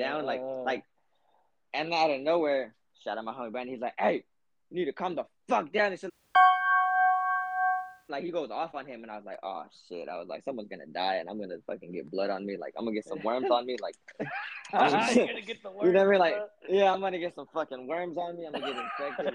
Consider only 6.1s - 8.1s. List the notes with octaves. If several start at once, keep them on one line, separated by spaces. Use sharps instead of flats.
F#5 C#6 G6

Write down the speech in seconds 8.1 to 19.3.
Like he goes off on him, and I was like, "Oh shit!" I was like, "Someone's gonna die, and I'm gonna fucking get blood on me. Like I'm gonna get some worms on me. Like You're gonna get the worms. You know what I mean? Like, yeah, I'm gonna get some fucking worms on me. I'm gonna get infected.